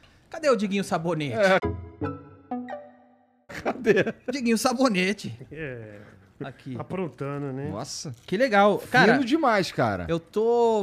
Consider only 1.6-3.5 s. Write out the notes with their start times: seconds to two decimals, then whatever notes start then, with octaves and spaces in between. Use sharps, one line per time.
1.62 F2 A2 E4 G#4 F5 B5
2.01 G2 D3 C#4 B4 E6
2.51 B3
2.69 D5 F#5 G5 A#6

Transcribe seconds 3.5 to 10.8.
cadê? Diguinho Sabonete. É, Aqui. aprontando, né? Nossa. Que legal. Cara, Fino demais, cara. eu tô